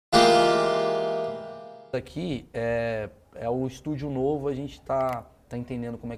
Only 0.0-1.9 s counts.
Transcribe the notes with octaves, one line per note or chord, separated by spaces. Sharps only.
E3 G#3 A#3 F4 G4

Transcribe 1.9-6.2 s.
aqui. É, é o estúdio novo, a gente tá, tá entendendo como é